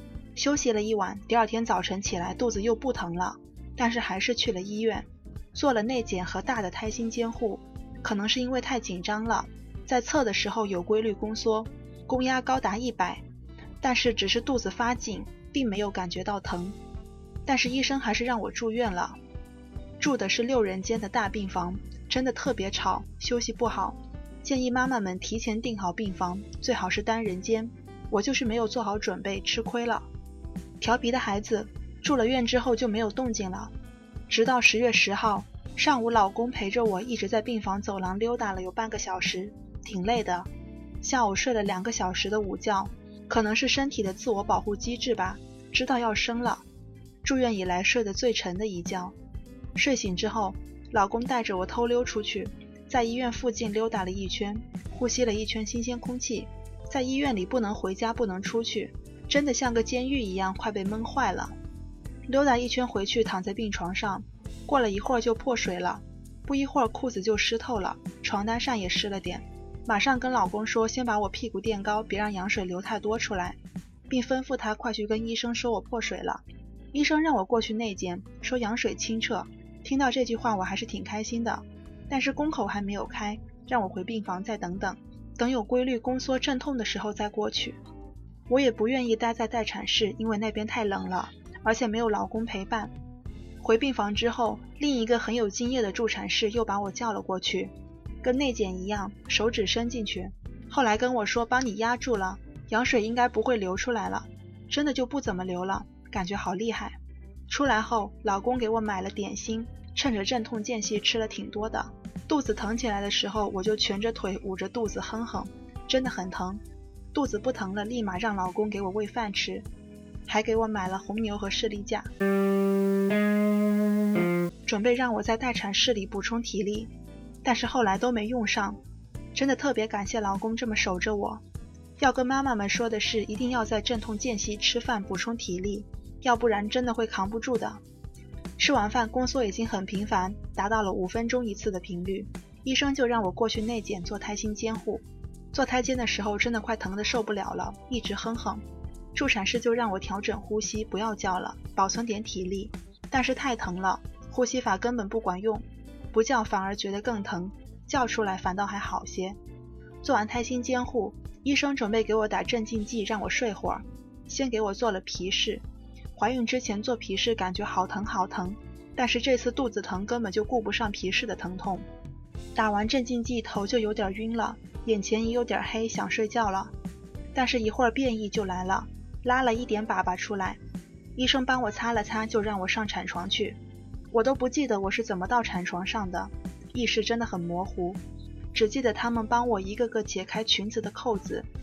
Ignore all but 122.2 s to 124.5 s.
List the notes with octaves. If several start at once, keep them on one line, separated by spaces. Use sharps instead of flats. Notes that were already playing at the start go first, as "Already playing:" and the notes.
Already playing: G3
G#3
F3